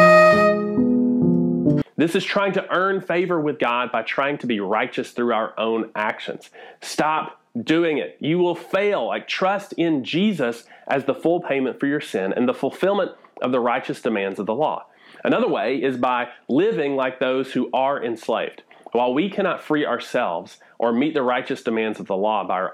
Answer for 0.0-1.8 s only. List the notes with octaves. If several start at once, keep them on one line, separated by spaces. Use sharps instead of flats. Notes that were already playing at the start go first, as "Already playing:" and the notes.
Already playing: F3 D#5
G#3
B3
F3
D3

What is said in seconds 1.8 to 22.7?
This is trying to earn favor with God by trying to be righteous through our own actions. Stop doing it. You will fail. Like trust in Jesus as the full payment for your sin and the fulfillment of the righteous demands of the law. Another way is by living like those who are enslaved. While we cannot free ourselves or meet the righteous demands of the law by our